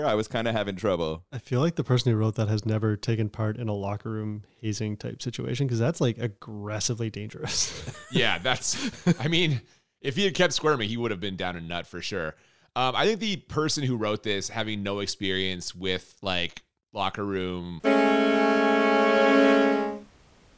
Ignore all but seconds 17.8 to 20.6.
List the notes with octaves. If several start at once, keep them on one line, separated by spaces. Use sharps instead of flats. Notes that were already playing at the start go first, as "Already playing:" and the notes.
G#3 A3 C#4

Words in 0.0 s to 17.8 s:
I was kind of having trouble. I feel like the person who wrote that has never taken part in a locker room hazing type situation because that's like aggressively dangerous. Yeah, that's, I mean, if he had kept squirming, he would have been down a nut for sure. Um, I think the person who wrote this, having no experience with like locker room